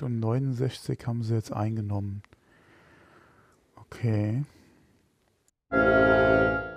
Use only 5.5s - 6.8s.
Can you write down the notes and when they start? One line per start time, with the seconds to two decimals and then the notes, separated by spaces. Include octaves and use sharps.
5.73 A1 F#2 C3 C#4 F5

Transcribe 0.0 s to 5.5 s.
und 69 haben sie jetzt eingenommen. Okay.